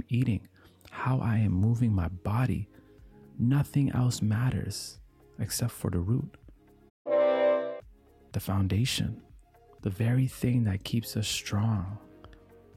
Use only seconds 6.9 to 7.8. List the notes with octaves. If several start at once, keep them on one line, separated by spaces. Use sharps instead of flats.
C3 C4 E4 B4 D5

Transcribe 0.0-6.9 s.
eating, how I am moving my body. Nothing else matters except for the root,